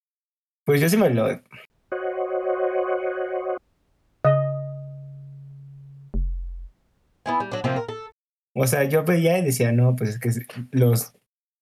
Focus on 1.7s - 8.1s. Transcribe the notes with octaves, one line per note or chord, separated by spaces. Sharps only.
F#4 C5 C#5 D#5 F#5
C#3 D#5
F1
B3 E4 G#5
G3
F#3 D4
C3 F3 A#3 C4
A#4
A4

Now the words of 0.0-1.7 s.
pues yo sí me lo,